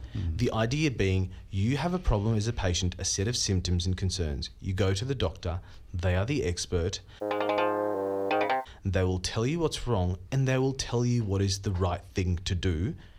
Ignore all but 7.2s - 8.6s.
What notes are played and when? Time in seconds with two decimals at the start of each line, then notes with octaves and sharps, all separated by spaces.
7.21 G#2
7.31 G#3
7.40 A#3
7.49 G#3
7.58 F3
7.95 G2
8.31 G#2 D#3
8.41 C#3
8.50 C3